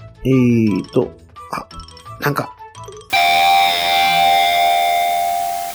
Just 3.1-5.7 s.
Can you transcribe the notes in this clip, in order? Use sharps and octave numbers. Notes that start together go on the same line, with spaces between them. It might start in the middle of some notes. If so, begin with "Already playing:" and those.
F5 G5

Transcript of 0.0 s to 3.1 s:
えーと、あ、なんか、